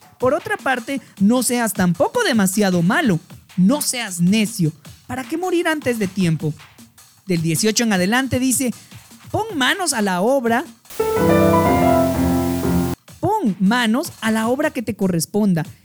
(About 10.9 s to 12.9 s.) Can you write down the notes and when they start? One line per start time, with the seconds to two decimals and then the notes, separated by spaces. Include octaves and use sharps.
10.99 A4
11.16 G2 E3 B4
11.29 D5
11.40 E5
11.53 B5
11.65 F2 C3 F3 F5
11.82 E5
12.14 F2 C3 F3
12.63 F2 C3 F3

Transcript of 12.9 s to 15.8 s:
pon manos a la obra que te corresponda,